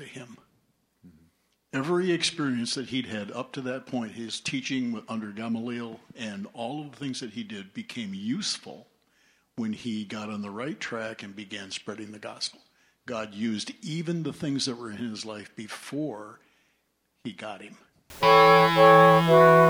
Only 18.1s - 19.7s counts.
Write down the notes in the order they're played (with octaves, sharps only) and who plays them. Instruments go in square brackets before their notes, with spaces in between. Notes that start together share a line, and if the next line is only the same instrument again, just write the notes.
[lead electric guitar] E3 [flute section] A4 C#5 G5 C#6
[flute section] A4 C#5 G5 C#6
F#4 B4 E5